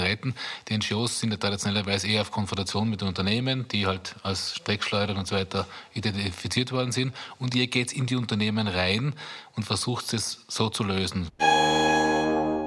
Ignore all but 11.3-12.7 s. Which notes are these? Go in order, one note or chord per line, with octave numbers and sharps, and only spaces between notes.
D#2 G#5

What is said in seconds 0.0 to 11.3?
retten. Die NGOs sind ja traditionellerweise eher auf Konfrontation mit den Unternehmen, die halt als Streckschleudern und so weiter identifiziert worden sind. Und ihr geht in die Unternehmen rein und versucht es so zu lösen.